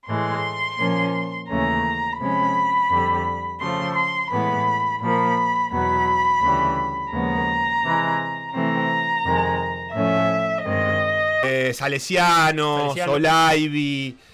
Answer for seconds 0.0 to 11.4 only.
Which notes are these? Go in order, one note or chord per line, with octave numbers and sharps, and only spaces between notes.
A2 E3 G#3 C6
A#2 F3 A#3 C#4
D#2 C#3 E3 A3 C#4 A#5
C3 F3 G#3 C#4 B5
F2 D3 G3
C#3 F3 A3 C6
C6
A2 E3 G#3 B3 B5
A#2 F3 A#3 B5
E2 B2 F#3 B3 B5
D2 C#3 E3 G3
D#2 C#3 F3 G#3 B3 A#5
C3 E3 G#3
C3 E3 A3 C4 A#5
F2 C3 D#3 G#3
A2 F3 A3 C#4 E5
G2 D#3 G#3 C4 D#5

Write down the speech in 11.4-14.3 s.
eh, Salesianos, Salesiano. Olaivi.